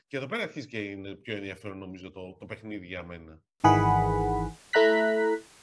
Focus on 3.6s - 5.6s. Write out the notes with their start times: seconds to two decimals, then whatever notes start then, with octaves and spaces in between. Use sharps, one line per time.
3.64 G#1 D#3 E3 G#4 F#5 B5
4.73 A3 E4 A#5 F#6 B6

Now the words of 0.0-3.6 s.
Και εδώ πέρα αρχίζει και είναι πιο ενδιαφέρον νομίζω το, το παιχνίδι για μένα.